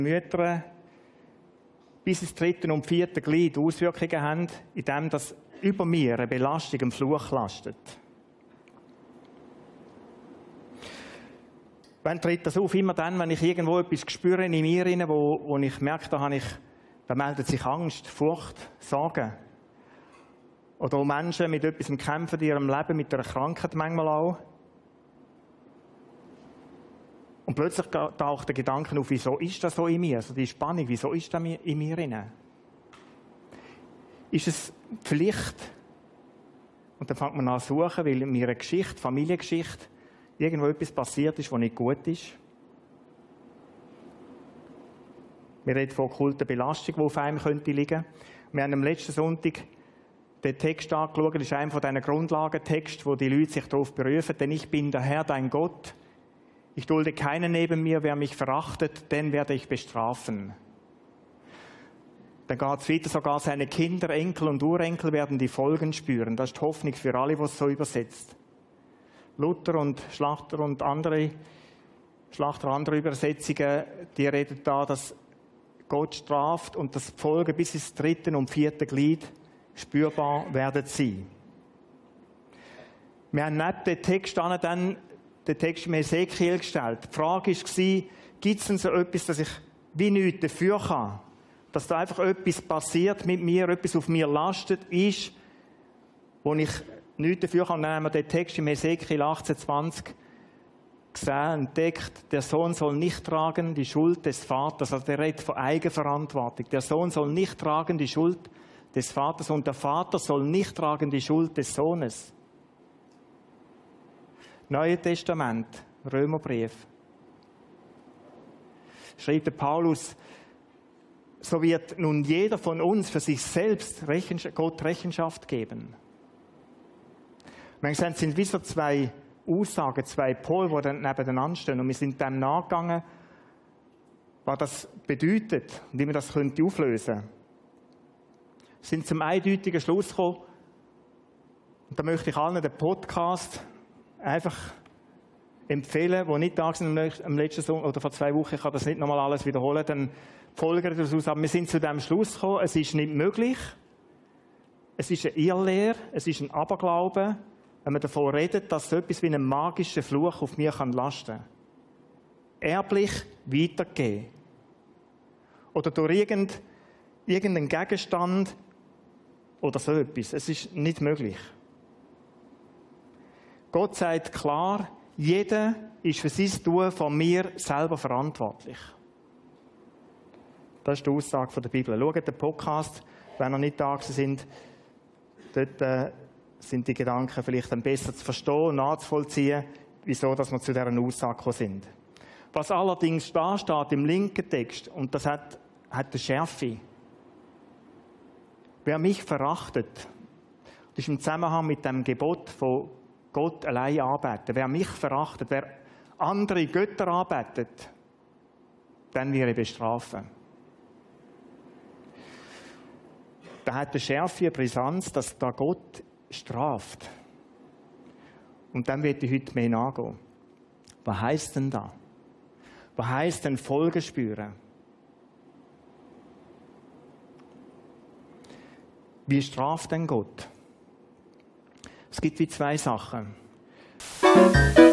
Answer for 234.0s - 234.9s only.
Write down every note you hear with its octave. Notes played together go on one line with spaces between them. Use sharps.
E4 F#4 D5 F#5 A5 D6
G3 A#3 F4 F#4 C#5
C2 C#3 G6 A6 A#6
B3 E4 B4 D5 D#5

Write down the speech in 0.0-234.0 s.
Müttern bis ins dritte und vierte Glied Auswirkungen haben, indem das über mir eine Belastung, ein Fluch lastet. Wann tritt das auf? Immer dann, wenn ich irgendwo etwas spüre in mir, wo, wo ich merke, da, habe ich, da meldet sich Angst, Furcht, Sorgen. Oder wo Menschen mit etwas kämpfen in ihrem Leben, mit einer Krankheit manchmal auch. Und plötzlich taucht der Gedanke auf, wieso ist das so in mir? Also die Spannung, wieso ist das in mir drin? Ist es Pflicht? Und dann fängt man an zu suchen, weil in meiner Geschichte, Familiengeschichte, irgendwo etwas passiert ist, was nicht gut ist. Wir reden von okkulter Belastung, die auf einem könnte liegen. Wir haben am letzten Sonntag den Text angeschaut. Das ist einer von diesen Grundlagentexten, wo die Leute sich darauf berufen. Denn ich bin der Herr, dein Gott. Ich dulde keinen neben mir. Wer mich verachtet, den werde ich bestrafen. Dann geht es weiter, sogar seine Kinder, Enkel und Urenkel werden die Folgen spüren. Das ist die Hoffnung für alle, was so übersetzt. Luther und Schlachter und andere, Schlachter andere Übersetzungen, die reden da, dass Gott straft und das Folgen bis ins dritte und vierte Glied spürbar werden sein. Wir haben nicht den Text dann den Text im Ezekiel gestellt. Die Frage war, gibt es denn so etwas, dass ich wie nichts dafür kann? Dass da einfach etwas passiert mit mir, etwas auf mir lastet, ist, wo ich nichts dafür kann. Dann haben wir den Text im Ezekiel 1820 gesehen, entdeckt, der Sohn soll nicht tragen die Schuld des Vaters. Also der redet von Eigenverantwortung. Der Sohn soll nicht tragen die Schuld des Vaters und der Vater soll nicht tragen die Schuld des Sohnes. Neue Testament, Römerbrief. Schreibt der Paulus, so wird nun jeder von uns für sich selbst Gott Rechenschaft geben. Manchmal sind wie so zwei Aussagen, zwei Pole, die dann nebeneinander stehen. Und wir sind dem nachgegangen, was das bedeutet und wie man das könnte auflösen könnte sind zum eindeutigen Schluss gekommen. Und da möchte ich allen den Podcast einfach empfehlen, wo nicht da sind am letzten Sonntag oder vor zwei Wochen, ich kann das nicht nochmal alles wiederholen, dann folgen daraus. Aber wir sind zu dem Schluss gekommen, es ist nicht möglich. Es ist eine Irrlehre, es ist ein Aberglaube, wenn man davon redet, dass so etwas wie ein magischer Fluch auf mir kann lasten. Erblich weitergehen. Oder durch irgendeinen Gegenstand oder so etwas. Es ist nicht möglich. Gott sagt klar, jeder ist für sein Tun von mir selber verantwortlich. Das ist die Aussage der Bibel. Schaut den Podcast, wenn ihr nicht da sind. Dort äh, sind die Gedanken vielleicht dann besser zu verstehen und nachzuvollziehen, wieso dass wir zu dieser Aussage gekommen sind. Was allerdings da steht im linken Text, und das hat, hat eine Schärfe, Wer mich verachtet, das ist im Zusammenhang mit dem Gebot von Gott allein arbeiten. Wer mich verachtet, wer andere Götter arbeitet, dann wird er bestrafen. Da hat der Schärfe eine Brisanz, dass da Gott straft. Und dann wird ich heute mehr nachgehen. Was heißt denn da? Was heißt denn Folgen spüren? Wie straft denn Gott? Es gibt wie zwei Sachen.